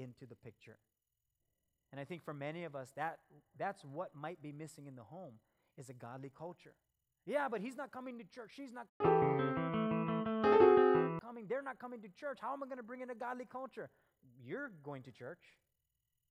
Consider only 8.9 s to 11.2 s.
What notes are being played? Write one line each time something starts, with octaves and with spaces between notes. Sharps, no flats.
G#4
E3 G4 A4
C#3
C4
E3
A3
E3
A3
A3
C4 G#4
A4
C4 F#4 G#4
C4
E3